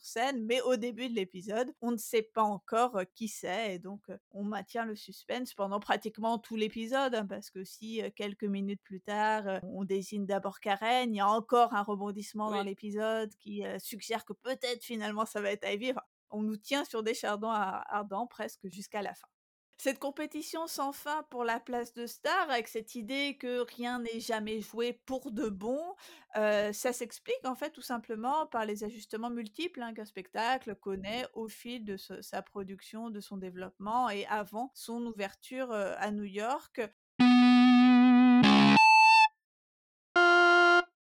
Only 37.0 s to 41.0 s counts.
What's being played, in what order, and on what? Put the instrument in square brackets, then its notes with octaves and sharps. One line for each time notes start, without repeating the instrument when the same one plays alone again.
[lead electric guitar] B3
G#3 C#4
A5
[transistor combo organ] F4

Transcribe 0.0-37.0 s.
scène. Mais au début de l'épisode, on ne sait pas encore qui c'est et donc on maintient le suspense pendant pratiquement tout l'épisode, hein, parce que si quelques minutes plus tard, euh, on désigne d'abord Karen, il y a encore un rebondissement dans l'épisode qui euh, suggère que peut-être finalement ça va être Ivy. on nous tient sur des chardons ardents presque jusqu'à la fin. Cette compétition sans fin pour la place de star, avec cette idée que rien n'est jamais joué pour de bon, euh, ça s'explique en fait tout simplement par les ajustements multiples hein, qu'un spectacle connaît au fil de sa production, de son développement et avant son ouverture à New York.